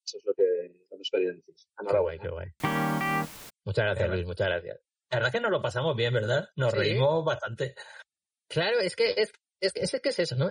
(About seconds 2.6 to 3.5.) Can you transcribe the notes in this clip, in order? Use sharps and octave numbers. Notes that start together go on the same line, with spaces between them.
D#3 G3 A#3 C#4 G4
G4